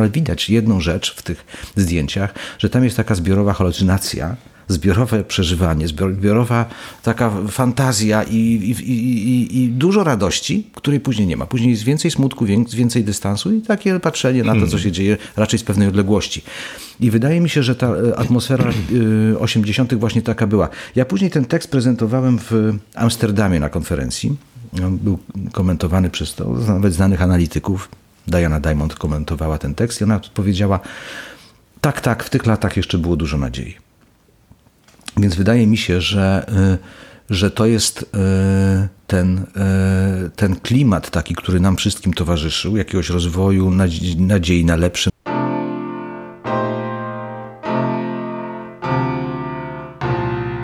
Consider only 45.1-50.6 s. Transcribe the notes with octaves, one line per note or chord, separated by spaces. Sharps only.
C3 F3 A3 D4
A#2 A3 D#4 G4 C5
C3 F3 A3 D#4
D2 C3 F3
C2 A#2 F3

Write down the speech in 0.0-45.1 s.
ale widać jedną rzecz w tych zdjęciach, że tam jest taka zbiorowa halucynacja, zbiorowe przeżywanie, zbiorowa taka fantazja i, i, i, i, dużo radości, której później nie ma. Później jest więcej smutku, więcej dystansu i takie patrzenie na to, co się dzieje raczej z pewnej odległości. I wydaje mi się, że ta e, atmosfera 80. E, właśnie taka była. Ja później ten tekst prezentowałem w Amsterdamie na konferencji. On był komentowany przez to, nawet znanych analityków. Diana Diamond komentowała ten tekst i ona powiedziała, tak, tak, w tych latach jeszcze było dużo nadziei. Więc wydaje mi się, że, y, że to jest y, ten, y, ten klimat taki, który nam wszystkim towarzyszył, jakiegoś rozwoju, nadziei na lepsze,